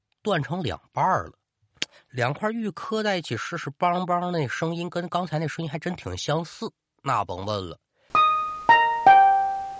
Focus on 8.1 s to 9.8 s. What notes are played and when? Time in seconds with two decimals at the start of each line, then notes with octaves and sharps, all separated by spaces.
8.15 D#6
8.69 A#5
9.07 G5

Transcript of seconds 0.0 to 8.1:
断成两半了。两块玉磕在一起，试试梆梆，那声音跟刚才那声音还真挺相似。那甭问了，